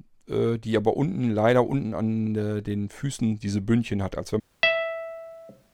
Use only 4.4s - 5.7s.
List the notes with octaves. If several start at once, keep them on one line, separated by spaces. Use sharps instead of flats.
E5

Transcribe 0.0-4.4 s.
äh, die aber unten, leider unten an äh, den Füßen diese Bündchen hat, als wenn